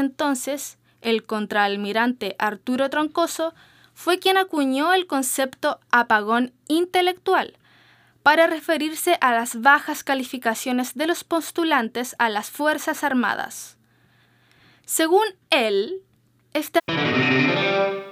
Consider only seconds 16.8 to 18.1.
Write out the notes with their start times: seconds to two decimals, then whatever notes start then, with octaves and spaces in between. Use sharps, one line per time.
16.89 E3
16.97 D3
17.05 B2
17.14 C3
17.22 D3
17.31 C3
17.39 D3
17.48 F3
17.56 G3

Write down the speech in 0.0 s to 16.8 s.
entonces, el contraalmirante Arturo Troncoso, fue quien acuñó el concepto apagón intelectual, para referirse a las bajas calificaciones de los postulantes a las Fuerzas Armadas. Según él, este